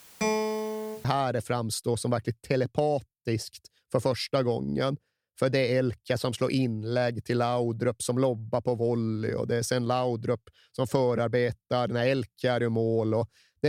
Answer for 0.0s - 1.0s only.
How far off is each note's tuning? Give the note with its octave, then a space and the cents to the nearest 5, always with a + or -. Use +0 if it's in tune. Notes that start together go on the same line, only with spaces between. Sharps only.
A3 -30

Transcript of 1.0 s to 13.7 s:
här det framstår som verkligt telepatiskt för första gången. För det är Elka som slår inlägg till Laudrup som lobbar på volley och det är sen Laudrup som förarbetar när Elka är i mål. Och det